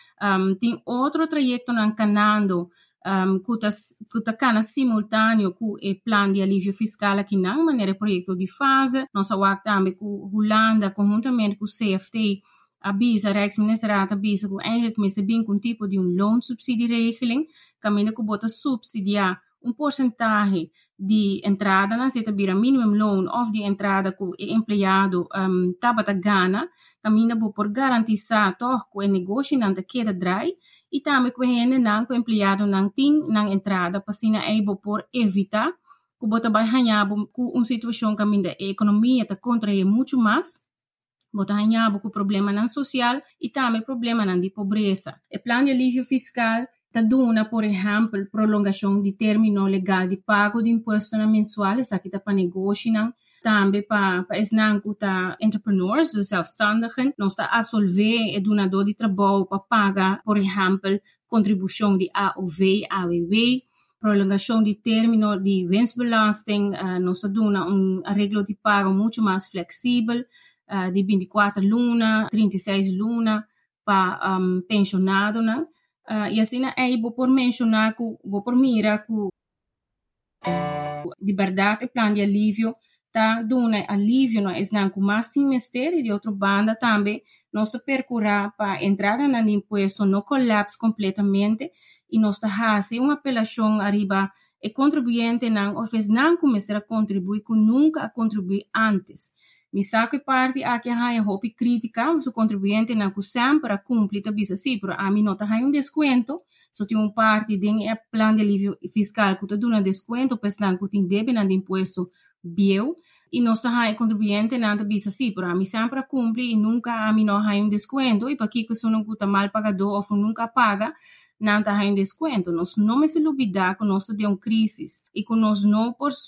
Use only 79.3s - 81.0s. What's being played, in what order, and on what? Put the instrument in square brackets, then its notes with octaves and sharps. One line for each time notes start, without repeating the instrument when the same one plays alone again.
[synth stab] F2 F3 B5 [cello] D3 [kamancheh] D5 [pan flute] F#5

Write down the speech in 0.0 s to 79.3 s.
um, tem outro trajeto na canando um, que está simultâneo com o plano de alívio fiscal aqui na maneira projeto de fase. Nós também com Holanda, conjuntamente com o CFT, avisa, Rijksministeriaat avisa que eigenlijk mensen bem com tipo de um loonsubsidieregeling, caminho que bota subsidiar um porcentagem de entrada na zeta bira minimum loan of de entrada que o empregado um, tabata gana, caminha por garantizar toch que o negócio não te queda dry e também que hene não empregado não tem na entrada para sina able por evitar que bota vai hanhabo com uma situação que a economia está contrair muito mais bota hanhabo com problema não social e também problema não de pobreza. O plano de alívio fiscal Taduna, por exemplo, prolongação de término legal de pago de imposto na mensual, aqui está para negócio, para para esnanco tá entrepreneurs, dos zelfstandigen, nós está absolver e donador de trabalho para pagar, por exemplo, contribuição de AOV, AWW, prolongação de término de winstbelasting, uh, nós está dando um arreglo de pago muito mais flexível, uh, de 24 luna, 36 luna, para um, pensionado, não? Uh, e assim aí vou por mencionar que vou por mira que